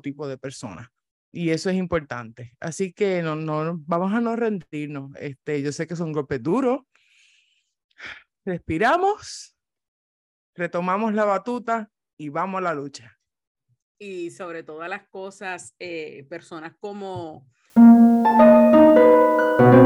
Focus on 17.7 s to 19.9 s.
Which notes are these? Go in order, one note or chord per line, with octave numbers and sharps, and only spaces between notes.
A#3
A5
D#5
D#4
B4
F#6
B2
C4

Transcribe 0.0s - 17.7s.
tipo de personas. Y eso es importante. Así que no, no, vamos a no rendirnos. Este, yo sé que son golpes duros. Respiramos retomamos la batuta y vamos a la lucha. Y sobre todas las cosas, eh, personas como,